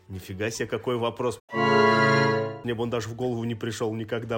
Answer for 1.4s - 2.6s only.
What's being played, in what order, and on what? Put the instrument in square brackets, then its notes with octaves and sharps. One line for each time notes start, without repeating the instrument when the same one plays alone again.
[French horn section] A2 A3 [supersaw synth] C#3 F4 F6 [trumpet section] C#5 [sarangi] B5